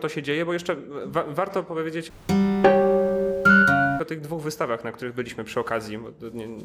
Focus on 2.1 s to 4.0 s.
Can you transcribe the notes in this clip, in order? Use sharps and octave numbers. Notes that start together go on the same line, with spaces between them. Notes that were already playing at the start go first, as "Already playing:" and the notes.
F#3 G3
G4 C#5 G5
G3 F6 F#6
C#3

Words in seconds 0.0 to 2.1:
to się dzieje, bo jeszcze wa warto powiedzieć